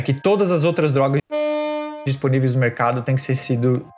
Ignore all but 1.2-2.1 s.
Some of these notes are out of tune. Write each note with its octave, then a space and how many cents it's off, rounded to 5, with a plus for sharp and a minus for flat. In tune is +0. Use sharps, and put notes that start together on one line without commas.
D4 +40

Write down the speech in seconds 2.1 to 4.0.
disponíveis no mercado têm que ser sido